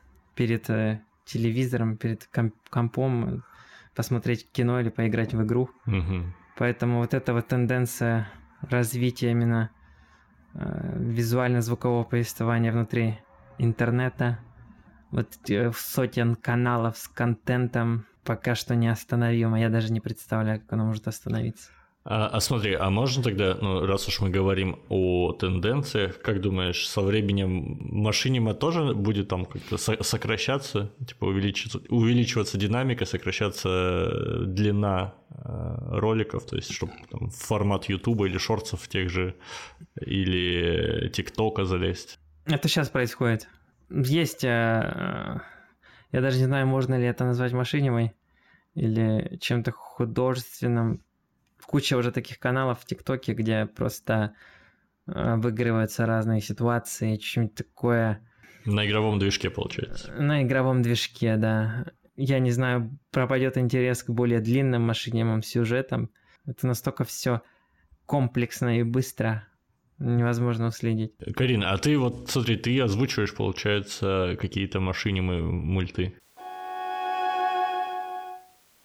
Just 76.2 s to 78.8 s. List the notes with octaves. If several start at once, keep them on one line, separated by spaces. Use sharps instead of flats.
F#4 G#5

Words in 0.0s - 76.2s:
перед э, телевизором, перед комп компом, посмотреть кино или поиграть в игру. Угу. Поэтому вот эта вот тенденция развития именно э, визуально-звукового повествования внутри интернета, вот э, сотен каналов с контентом пока что не остановимо. Я даже не представляю, как оно может остановиться. А, а смотри, а можно тогда, ну, раз уж мы говорим о тенденциях, как думаешь, со временем машинима тоже будет там как-то сокращаться, типа увеличиваться, увеличиваться динамика, сокращаться э, длина э, роликов, то есть чтобы там формат Ютуба или шорцев тех же, или ТикТока залезть? Это сейчас происходит. Есть, э, я даже не знаю, можно ли это назвать машинимой или чем-то художественным, куча уже таких каналов в ТикТоке, где просто э, обыгрываются разные ситуации, что-нибудь такое. На игровом движке, получается. На игровом движке, да. Я не знаю, пропадет интерес к более длинным машинимым сюжетам. Это настолько все комплексно и быстро невозможно уследить. Карина, а ты вот, смотри, ты озвучиваешь, получается, какие-то машинимы мульты.